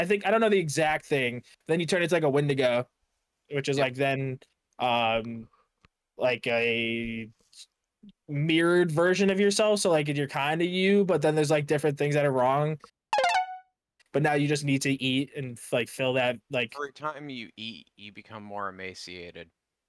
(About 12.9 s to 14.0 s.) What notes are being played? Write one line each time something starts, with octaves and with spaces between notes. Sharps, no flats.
G#5
C5
F5
A5
F#5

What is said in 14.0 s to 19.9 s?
But now you just need to eat and like fill that like Every time you eat, you become more emaciated.